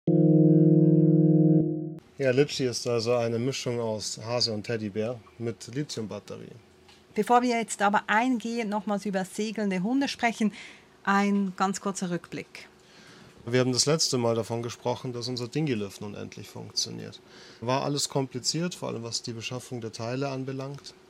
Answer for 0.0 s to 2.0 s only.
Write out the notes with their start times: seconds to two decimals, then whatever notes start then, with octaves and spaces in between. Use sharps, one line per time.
0.07 D#3 F3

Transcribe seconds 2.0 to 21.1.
Ja, Litchi ist also eine Mischung aus Hase und Teddybär mit Lithiumbatterie. bevor wir jetzt aber eingehen, nochmals über segelnde Hunde sprechen, ein ganz kurzer Rückblick. Wir haben das letzte Mal davon gesprochen, dass unser Dingy-Lift nun endlich funktioniert. War alles kompliziert, vor allem was die Beschaffung der Teile anbelangt.